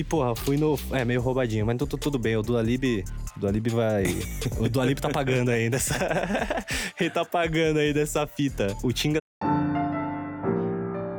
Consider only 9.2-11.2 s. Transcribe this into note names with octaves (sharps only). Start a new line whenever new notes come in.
G1 F2 D3 A5
F5
E5
A#1 A2 G3 A#3
D5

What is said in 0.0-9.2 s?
porra, fui no. É, meio roubadinho, mas tudo, tudo bem. O Dualib. O Dualib vai. o Dualib tá pagando ainda essa. Ele tá pagando aí dessa fita. O Tinga